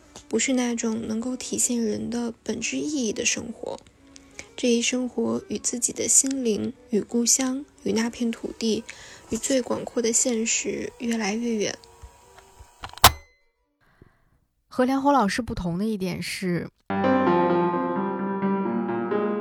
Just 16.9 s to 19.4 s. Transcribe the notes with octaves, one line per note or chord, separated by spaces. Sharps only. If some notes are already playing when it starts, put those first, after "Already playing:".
Already playing: G2
C4
F3
F3
C4
G3
G3
G3
A#2
A#2
G#3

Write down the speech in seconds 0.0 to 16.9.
不是那种能够体现人的本质意义的生活。这一生活与自己的心灵、与故乡、与那片土地、与最广阔的现实越来越远。和梁红老师不同的一点是，